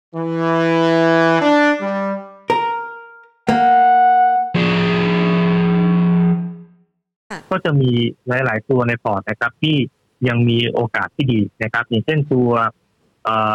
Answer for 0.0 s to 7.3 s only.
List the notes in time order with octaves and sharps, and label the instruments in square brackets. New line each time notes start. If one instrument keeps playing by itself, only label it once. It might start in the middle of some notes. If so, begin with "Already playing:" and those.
[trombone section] E3
D4
G3
[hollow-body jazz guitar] A#4
[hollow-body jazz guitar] A#3 [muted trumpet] F#5
[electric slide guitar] F3 G#4